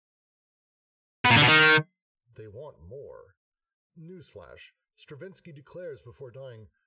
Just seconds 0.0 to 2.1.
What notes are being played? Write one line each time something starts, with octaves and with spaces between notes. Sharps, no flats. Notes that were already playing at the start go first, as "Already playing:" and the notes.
B3
A#2
D3
B2
D#3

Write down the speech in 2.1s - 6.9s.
They want more. Newsflash Stravinsky declares before dying,